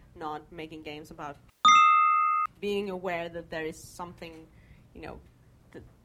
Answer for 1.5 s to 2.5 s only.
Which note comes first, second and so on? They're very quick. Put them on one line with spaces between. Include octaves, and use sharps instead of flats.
D#6 C7 E6 E7